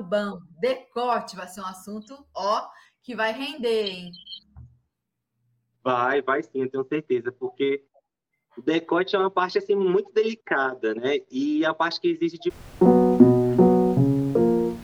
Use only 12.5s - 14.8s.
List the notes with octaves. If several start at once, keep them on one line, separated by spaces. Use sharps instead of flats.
F#3 B3
B2
F#3 B3
C#3
F3 A#3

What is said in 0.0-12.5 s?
bom. Decote vai ser um assunto, ó, que vai render, hein? Vai, vai sim, eu tenho certeza, porque o decote é uma parte assim muito delicada, né? E é a parte que exige de